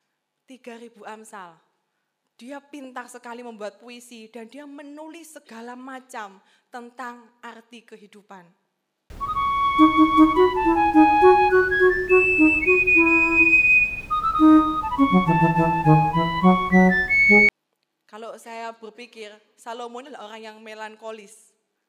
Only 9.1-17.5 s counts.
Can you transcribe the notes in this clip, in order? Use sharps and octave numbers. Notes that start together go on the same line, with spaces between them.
C#6
D#6
C#6
D#4
D#4
D#4
F#4 B5
A5
E4
G#5
D#4 G#5
F#4
F#4 F#6
G#6
F#4
A6
F#4 E7
D#4
C#7
F#4 D#7
D#7
E4
D#7
D#6
E6
D#6
D#4
A5
B5
C#4 C#6
F#3
E3 A5
E3
E3 A5
D#3 G#5
E3 B5
F#3 C#6
F#3 B6
A6
C#7
G#3